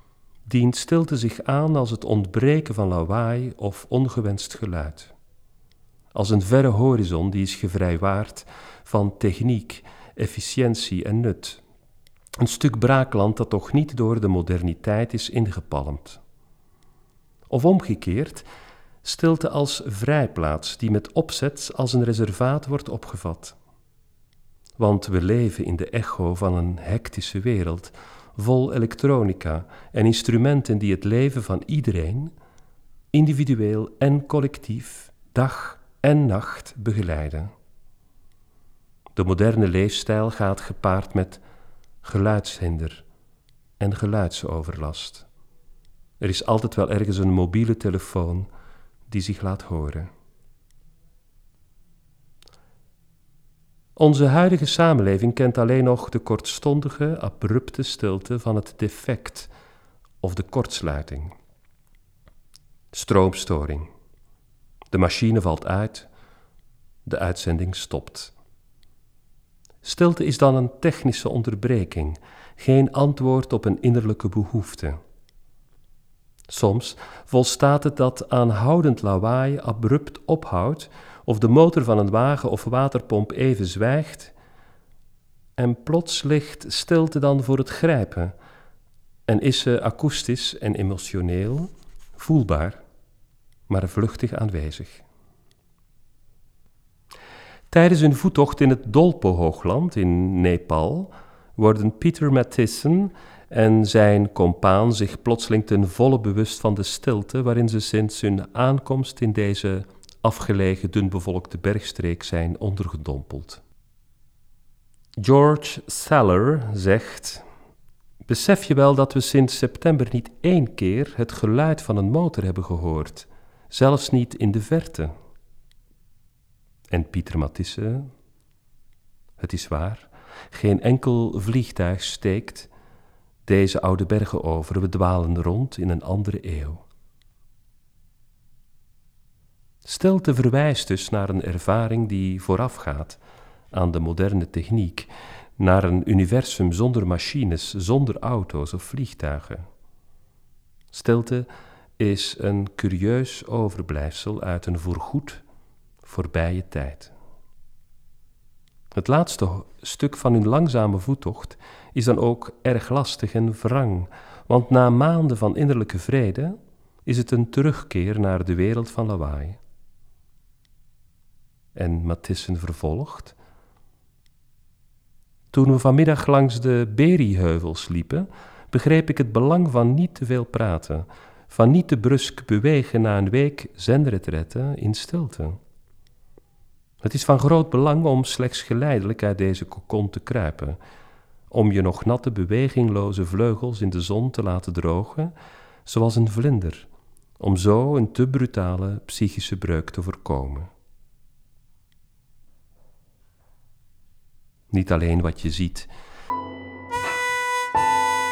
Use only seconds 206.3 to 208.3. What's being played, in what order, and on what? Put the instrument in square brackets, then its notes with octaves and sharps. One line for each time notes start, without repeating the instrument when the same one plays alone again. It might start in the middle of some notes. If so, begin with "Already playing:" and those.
Already playing: [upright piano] B5
[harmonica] B4
[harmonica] B4 [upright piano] A5